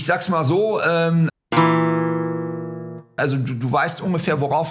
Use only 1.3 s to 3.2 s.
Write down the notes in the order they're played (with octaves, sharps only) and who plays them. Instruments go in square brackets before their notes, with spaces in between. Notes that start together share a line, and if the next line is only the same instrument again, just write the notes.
[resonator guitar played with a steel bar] A#2 E3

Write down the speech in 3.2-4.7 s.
also du, du weißt ungefähr, worauf